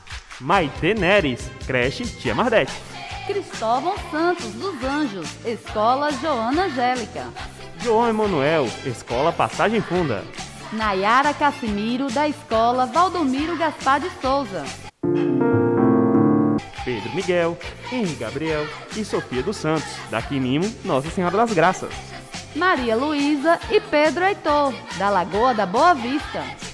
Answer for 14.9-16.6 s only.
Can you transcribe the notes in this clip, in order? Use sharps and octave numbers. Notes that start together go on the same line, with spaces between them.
D3 F3
C3
A#3
A#2
A2 C3
A2 D3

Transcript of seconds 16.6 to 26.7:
Pedro Miguel, Henri Gabriel e Sofia dos Santos, da Quinimo Nossa Senhora das Graças. Maria Luísa e Pedro Heitor, da Lagoa da Boa Vista.